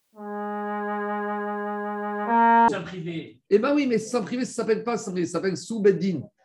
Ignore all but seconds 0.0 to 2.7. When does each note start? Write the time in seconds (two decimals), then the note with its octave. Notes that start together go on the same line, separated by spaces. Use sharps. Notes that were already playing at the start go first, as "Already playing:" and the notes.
0.15 G#3
2.27 A#3